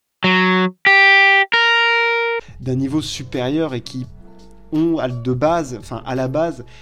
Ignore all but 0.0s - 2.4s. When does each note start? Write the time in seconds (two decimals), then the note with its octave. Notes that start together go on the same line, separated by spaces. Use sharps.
0.24 F#3
0.86 G4
1.53 A#4